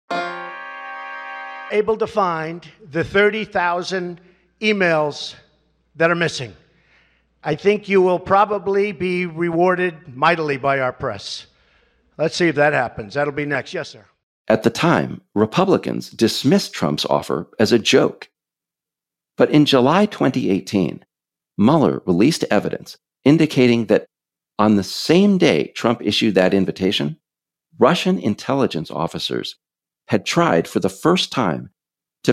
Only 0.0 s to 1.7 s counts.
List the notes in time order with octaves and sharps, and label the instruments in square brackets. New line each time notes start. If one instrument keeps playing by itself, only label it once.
[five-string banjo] F3 F4 [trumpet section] C4 D#4 G4 C#5 G5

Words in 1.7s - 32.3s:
able to find the 30,000 emails that are missing. I think you will probably be rewarded mightily by our press. Let's see if that happens. That'll be next. Yes, sir. At the time, Republicans dismissed Trump's offer as a joke. But in July 2018, Mueller released evidence indicating that on the same day Trump issued that invitation, Russian intelligence officers had tried for the first time to